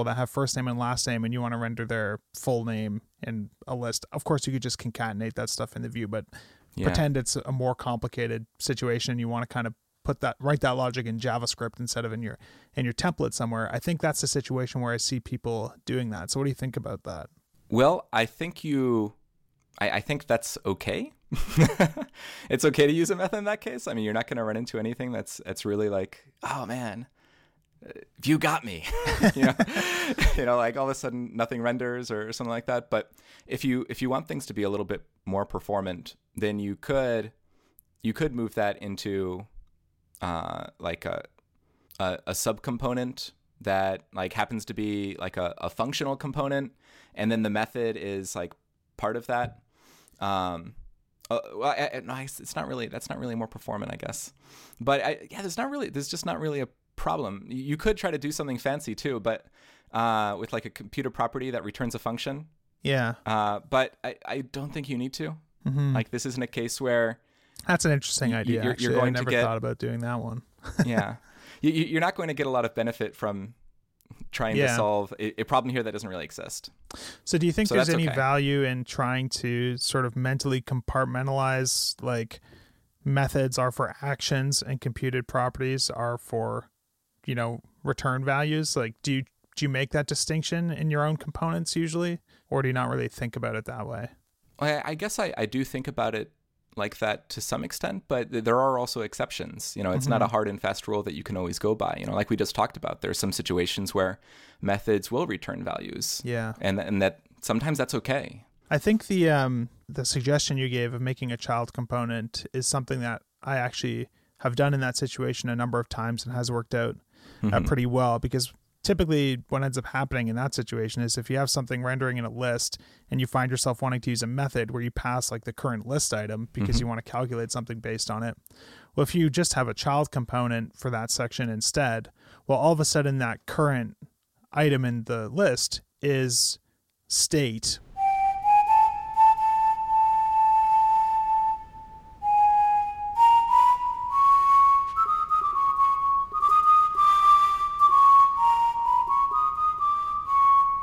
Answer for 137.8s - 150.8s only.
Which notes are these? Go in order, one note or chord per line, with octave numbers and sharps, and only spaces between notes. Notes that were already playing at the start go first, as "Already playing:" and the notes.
G5
G#5
A5
A5
A5
A5
G#5
A#5
B5
C#6
E6
D#6
D#6
D6
C#6
C#6
C#6
D#6
D6
D#6
D#6
D6
D6
C#6
A#5
B5
C#6
D#6
D#6
D6
C#6